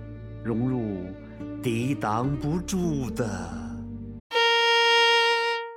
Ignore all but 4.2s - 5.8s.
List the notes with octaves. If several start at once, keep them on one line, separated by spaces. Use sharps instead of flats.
A#4